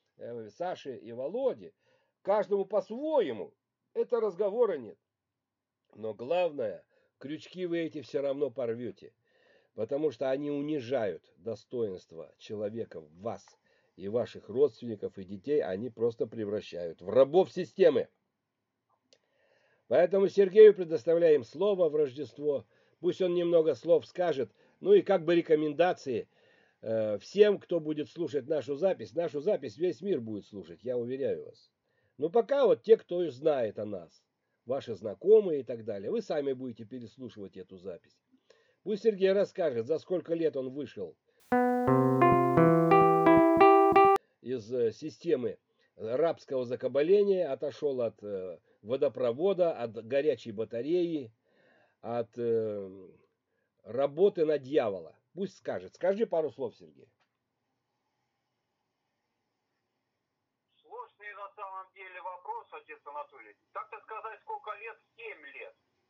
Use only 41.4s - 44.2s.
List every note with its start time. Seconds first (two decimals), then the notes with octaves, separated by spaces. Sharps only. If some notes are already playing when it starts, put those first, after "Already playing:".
41.52 B3
41.88 C3
42.22 F4
42.57 E3
42.91 G4
43.26 E4
43.61 G4
43.96 G4